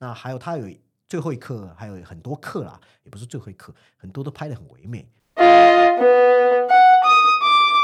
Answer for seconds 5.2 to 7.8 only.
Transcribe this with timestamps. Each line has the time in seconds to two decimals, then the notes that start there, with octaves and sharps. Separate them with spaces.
5.38 F4 D#5
5.98 B3
6.70 F#5
7.04 D#6
7.42 D6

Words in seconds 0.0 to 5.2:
那还有他有最后一课，还有很多课啦，也不是最后一课，很多都拍的很唯美。